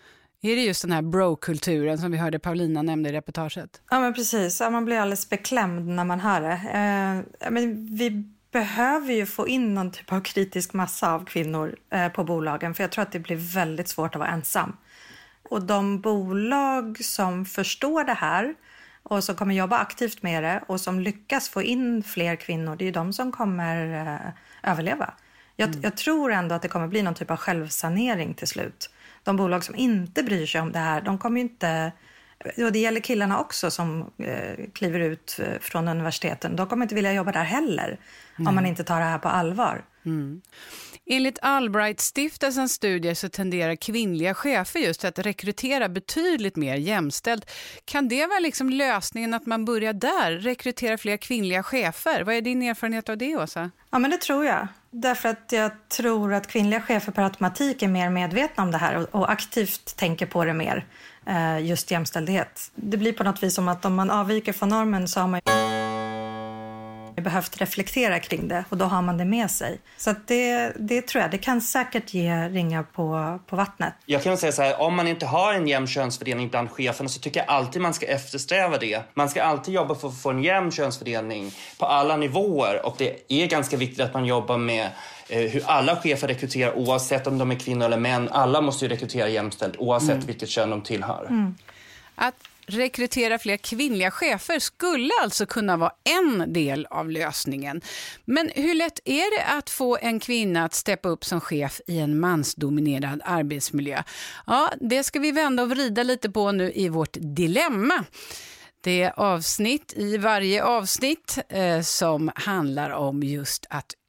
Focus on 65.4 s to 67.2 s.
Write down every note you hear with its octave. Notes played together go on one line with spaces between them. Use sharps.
A2 C#5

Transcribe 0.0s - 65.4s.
Är det just den här bro-kulturen som vi hörde Paulina nämnde i reportaget? Ja, men precis. Ja, man blir alldeles beklämd när man hör det. Eh, men vi behöver ju få in någon typ av kritisk massa av kvinnor eh, på bolagen, för jag tror att det blir väldigt svårt att vara ensam. Och de bolag som förstår det här och som kommer jobba aktivt med det och som lyckas få in fler kvinnor, det är ju de som kommer eh, överleva. Jag, mm. jag, tror ändå att det kommer bli någon typ av självsanering till slut. De bolag som inte bryr sig om det här, de kommer ju inte... Och det gäller killarna också som eh, kliver ut eh, från universiteten. De kommer inte vilja jobba där heller mm. om man inte tar det här på allvar. Mm. Enligt Albright-stiftelsens studier så tenderar kvinnliga chefer just att rekrytera betydligt mer jämställt. Kan det vara liksom lösningen att man börjar där, rekrytera fler kvinnliga chefer? Vad är din erfarenhet av det, Åsa? Ja, men det tror jag. Därför att jag tror att kvinnliga chefer per automatik är mer medvetna om det här och, aktivt tänker på det mer. Eh, just jämställdhet. Det blir på något vis som att om man avviker från normen så har man